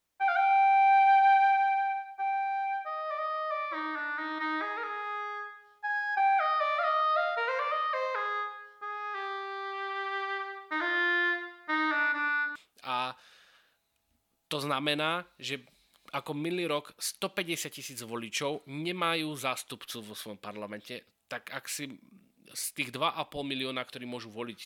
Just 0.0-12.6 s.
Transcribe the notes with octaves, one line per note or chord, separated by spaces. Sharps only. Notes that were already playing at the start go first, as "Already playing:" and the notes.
G5
F5
G5
G5
D#5
D5
D#5
D5
D#4
D4
D#4
D#4
G#4
A#4
G#4
G#5
G5
D#5
D5
F5
D#5
F5
A#4
C5
D5
D#5
C5
G#4
G#4
G4
D#4
F4
D#4
D4
D4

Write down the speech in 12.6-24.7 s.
A to znamená, že ako milý rok 150 tisíc voličov nemajú zástupcu vo svojom parlamente, tak ak si z tých 2,5 milióna, ktorí môžu voliť,